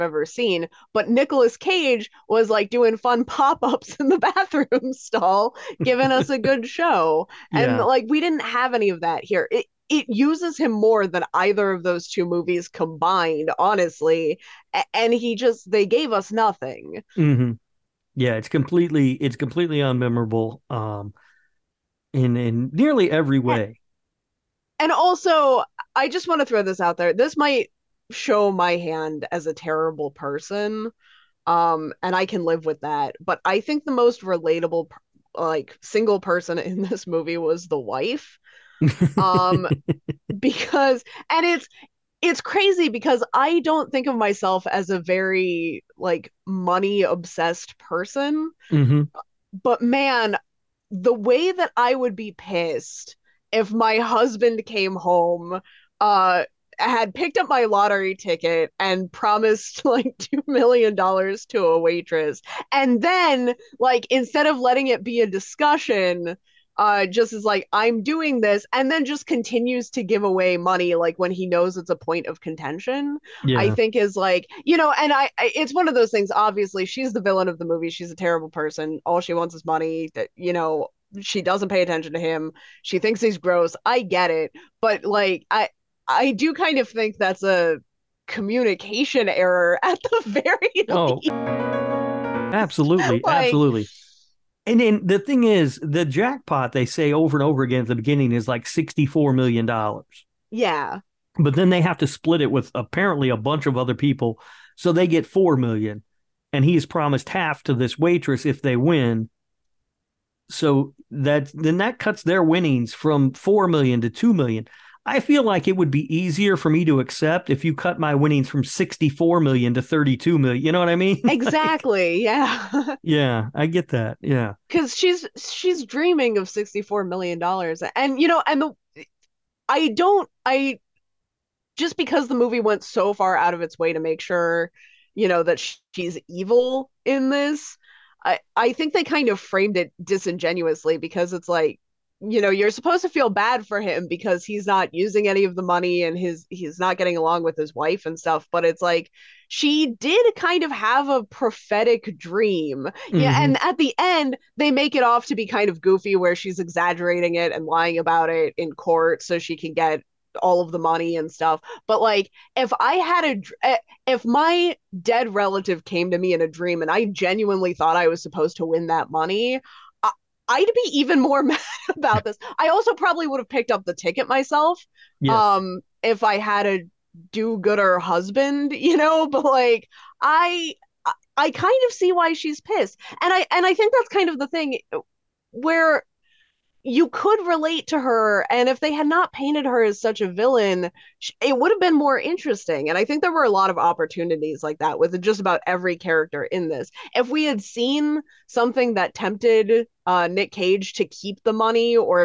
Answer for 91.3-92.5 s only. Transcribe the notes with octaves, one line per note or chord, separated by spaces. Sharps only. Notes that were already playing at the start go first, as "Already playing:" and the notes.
Already playing: B2 A#3 C#4 D#5
B2 C#5
B4
C#5
A#3 C#4
A#4
A#2 B4